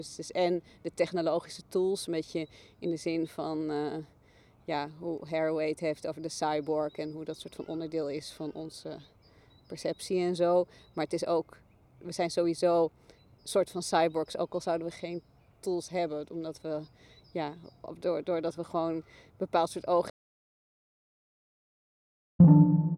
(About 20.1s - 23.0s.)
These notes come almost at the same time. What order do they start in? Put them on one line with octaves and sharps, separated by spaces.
F3 D#3 D4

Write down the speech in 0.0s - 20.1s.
Dus het is en de technologische tools, een beetje in de zin van eh, ja, hoe Haraway het heeft over de cyborg en hoe dat soort van onderdeel is van onze perceptie en zo. Maar het is ook, we zijn sowieso een soort van cyborgs, ook al zouden we geen tools hebben, omdat we, ja, door, doordat we gewoon een bepaald soort ogen